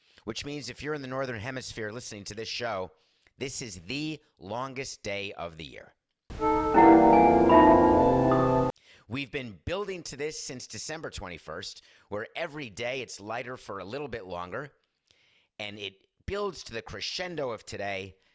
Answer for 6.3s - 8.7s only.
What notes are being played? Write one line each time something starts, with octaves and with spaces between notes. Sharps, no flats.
D#4 A4
E3 G3 A#3 C#4 E4 F#5
F2 G#5
D#4 E5 B5
C3 E3 A5
D#6